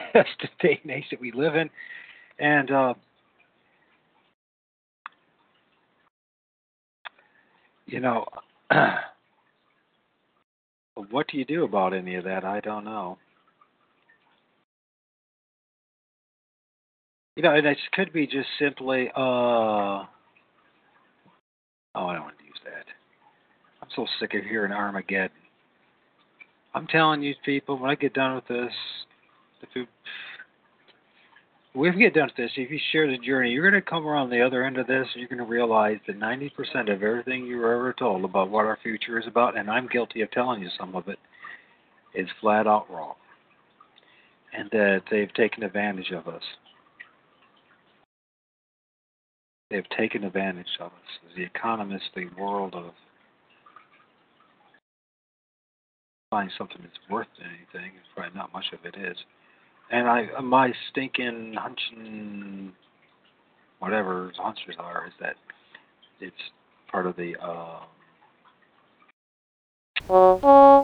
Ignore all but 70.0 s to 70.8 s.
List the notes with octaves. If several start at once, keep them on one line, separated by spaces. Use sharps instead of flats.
F#3
C#4